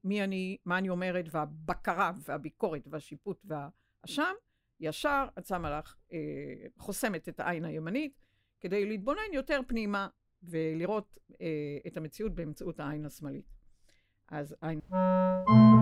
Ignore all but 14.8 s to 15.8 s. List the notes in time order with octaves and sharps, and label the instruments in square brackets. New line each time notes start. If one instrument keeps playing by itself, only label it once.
[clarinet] F#3
[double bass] B2 A3 [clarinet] C6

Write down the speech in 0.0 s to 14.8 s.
מי אני, מה אני אומרת, והבקרה והביקורת והשיפוט והאשם, ישר את שמה לך, אה, חוסמת את העין הימנית, כדי להתבונן יותר פנימה ולראות אה, את המציאות באמצעות העין השמאלית. אז העין